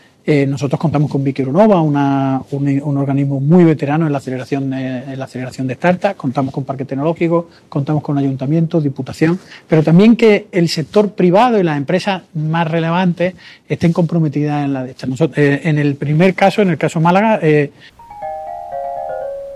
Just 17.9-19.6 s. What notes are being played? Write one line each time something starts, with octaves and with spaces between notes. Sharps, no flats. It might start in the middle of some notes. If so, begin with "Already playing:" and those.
A#5
G#5
D#5 G5
F5 G#5
C#5 F5
F5 G#5
D#5 G5
C5 D#5
C#5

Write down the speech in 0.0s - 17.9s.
eh, nosotros contamos con Vicky Euronova, una- un, un organismo muy veterano en la aceleración, eh, en la aceleración de startups, contamos con parque tecnológico, contamos con ayuntamientos, diputación, pero también que el sector privado y las empresas más relevantes estén comprometidas en la de. Nosotros, eh, en el primer caso, en el caso Málaga, eh,